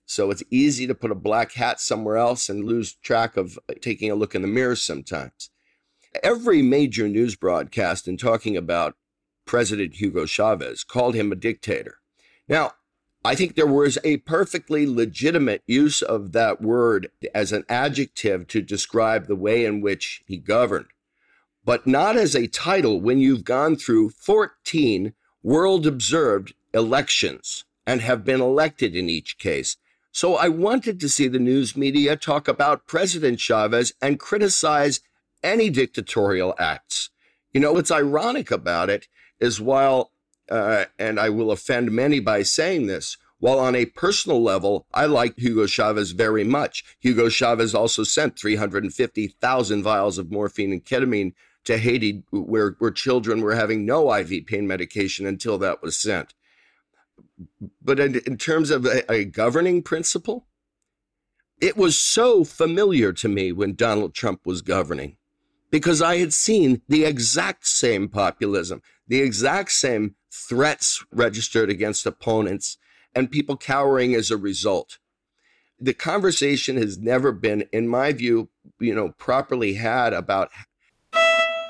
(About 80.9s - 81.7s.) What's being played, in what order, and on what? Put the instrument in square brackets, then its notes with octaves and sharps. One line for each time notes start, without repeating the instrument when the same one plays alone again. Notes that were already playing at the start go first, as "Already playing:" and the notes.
[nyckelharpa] E5